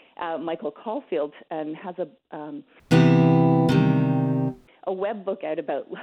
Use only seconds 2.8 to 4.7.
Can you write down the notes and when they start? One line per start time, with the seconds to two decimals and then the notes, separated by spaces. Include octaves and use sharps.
2.91 C3 E3 B3 E4 G4
3.69 C3 D#3 G3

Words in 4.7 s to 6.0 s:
a web book out about